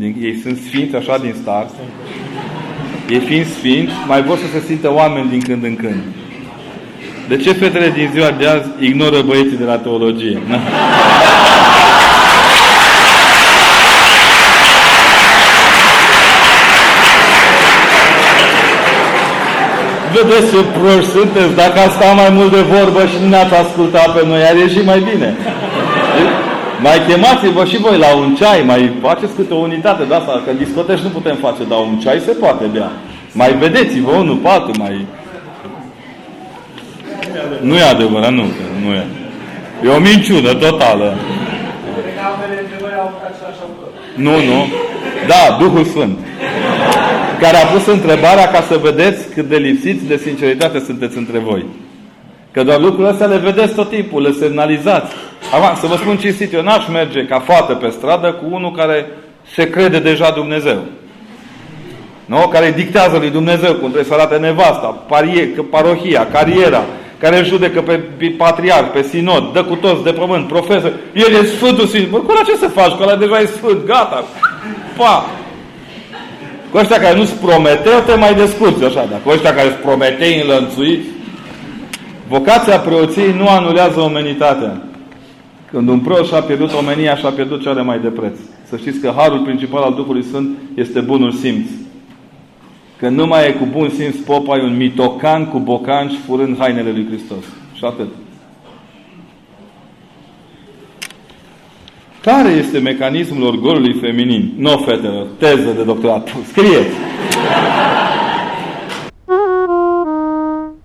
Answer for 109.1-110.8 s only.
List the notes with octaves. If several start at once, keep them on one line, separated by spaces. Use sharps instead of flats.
F#4
G#4
F#4
F4
D#4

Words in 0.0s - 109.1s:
Ei sunt sfinți așa din start. Ei fiind sfinți, mai vor să se simtă oameni din când în când. De ce fetele din ziua de azi ignoră băieții de la teologie? Na? Vedeți ce proști sunteți, dacă asta stat mai mult de vorbă și nu ne-ați ascultat pe noi, ar ieși mai bine. Mai chemați-vă și voi la un ceai, mai faceți câte o unitate de asta, că în discotești nu putem face, dar un ceai se poate bea. Mai vedeți-vă unul pe altul, mai... Nu e adevărat, nu, nu e. E o minciună totală. Nu, nu. Da, Duhul Sfânt. Care a pus întrebarea ca să vedeți cât de lipsiți de sinceritate sunteți între voi. Că doar lucrurile astea le vedeți tot timpul, le semnalizați. Acum, să vă spun cinstit, eu n-aș merge ca fată pe stradă cu unul care se crede deja Dumnezeu. Nu? Care dictează lui Dumnezeu cum trebuie să arate nevasta, parie, parohia, cariera, care îl judecă pe patriarh, pe sinod, dă cu toți de pământ, profesor. El e Sfântul Sfânt. Bă, cu ce să faci? Că ăla deja e Sfânt, gata. Pa! Cu ăștia care nu-ți prometeu, te mai descurci așa. Dar cu ăștia care îți prometei înlănțuiți, vocația preoției nu anulează omenitatea. Când un preot și-a pierdut omenia, și-a pierdut ce are mai de preț. Să știți că harul principal al Duhului Sfânt este bunul simț. Că nu mai e cu bun simț pop, ai un mitocan cu bocanci furând hainele lui Hristos. Și atât. Care este mecanismul orgolului feminin? Nu, fetelor, teză de doctorat. Scrieți!